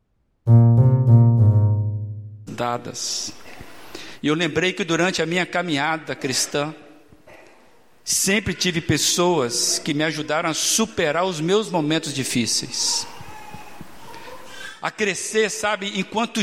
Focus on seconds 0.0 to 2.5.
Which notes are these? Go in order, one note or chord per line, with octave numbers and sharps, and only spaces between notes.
A#2
C3
A#2
G#2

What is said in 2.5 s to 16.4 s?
dadas. E eu lembrei que durante a minha caminhada cristã, sempre tive pessoas que me ajudaram a superar os meus momentos difíceis, a crescer, sabe, enquanto